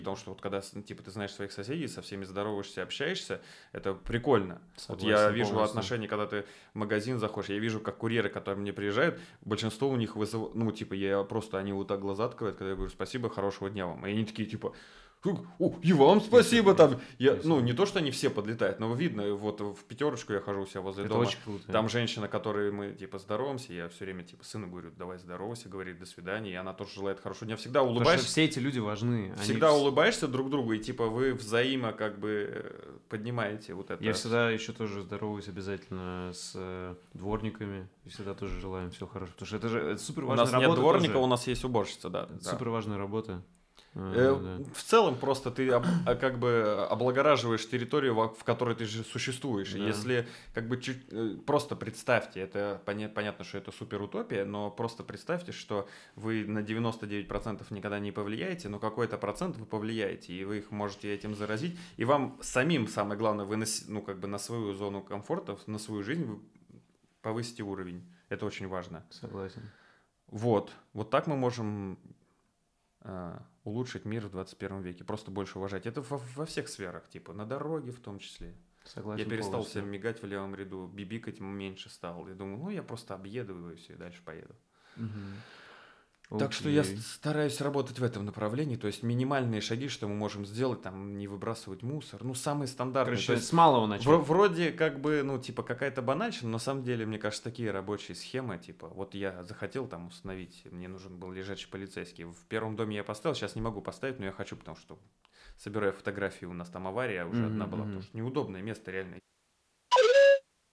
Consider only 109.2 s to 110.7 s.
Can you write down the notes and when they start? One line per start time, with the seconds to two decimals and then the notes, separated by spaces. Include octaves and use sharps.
109.92 B5
109.97 C5
110.02 A4
110.08 B4
110.13 C#5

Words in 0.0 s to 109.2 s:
потому что вот когда, типа, ты знаешь своих соседей, со всеми здороваешься, общаешься, это прикольно. Согласен, вот я вижу полностью. отношения, когда ты в магазин заходишь, я вижу, как курьеры, которые мне приезжают, большинство у них вызывают, ну, типа, я просто, они вот так глаза открывают, когда я говорю спасибо, хорошего дня вам, и они такие, типа, о, и вам спасибо там. Я, ну, не то, что они все подлетают, но видно, вот в пятерочку я хожу у себя возле Это дома. очень круто. Там женщина, которой мы, типа, здороваемся, я все время, типа, сыну говорю, давай здоровайся, говорит, до свидания, и она тоже желает хорошо. Я всегда улыбаешься. все эти люди важны. Всегда они... улыбаешься друг другу, и, типа, вы взаимо, как бы, поднимаете вот это. Я всегда еще тоже здороваюсь обязательно с э, дворниками, и всегда тоже желаем всего хорошего, потому что это же это супер важная работа. У нас нет дворника, тоже. у нас есть уборщица, да. Это да. Супер важная работа. Э, в целом просто ты об, а, как бы облагораживаешь территорию, в которой ты же существуешь. Да. Если как бы чуть, э, просто представьте, это понятно, что это супер утопия, но просто представьте, что вы на 99% никогда не повлияете, но какой-то процент вы повлияете, и вы их можете этим заразить, и вам самим самое главное, вы на, ну как бы на свою зону комфорта, на свою жизнь вы повысите уровень. Это очень важно. Согласен. Вот, вот так мы можем улучшить мир в 21 веке, просто больше уважать. Это во, во всех сферах, типа на дороге в том числе. Согласен я перестал полностью. всем мигать в левом ряду, бибикать меньше стал. Я думаю, ну я просто объеду и все, и дальше поеду. Угу. Так что я стараюсь работать в этом направлении, то есть минимальные шаги, что мы можем сделать, там не выбрасывать мусор, ну самые стандартные. Короче, есть, с малого начать. вроде как бы, ну типа какая-то банальщина, но на самом деле, мне кажется, такие рабочие схемы, типа вот я захотел там установить, мне нужен был лежачий полицейский. В первом доме я поставил, сейчас не могу поставить, но я хочу, потому что собираю фотографии, у нас там авария уже mm-hmm, одна была, потому что неудобное место реально,